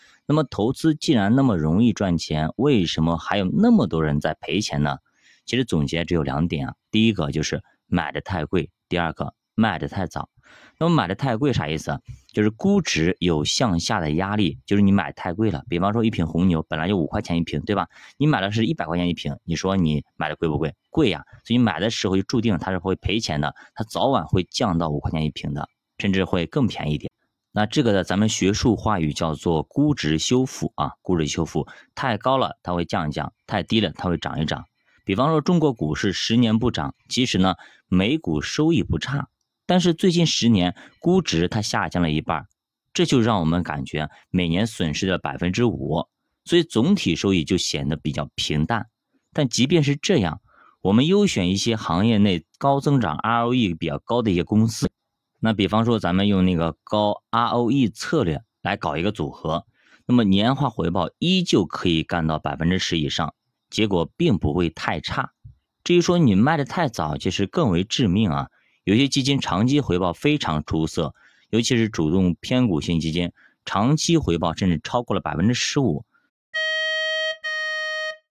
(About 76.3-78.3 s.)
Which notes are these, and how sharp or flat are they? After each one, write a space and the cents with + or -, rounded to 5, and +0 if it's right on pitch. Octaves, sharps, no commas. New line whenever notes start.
D#5 +25
D#5 +5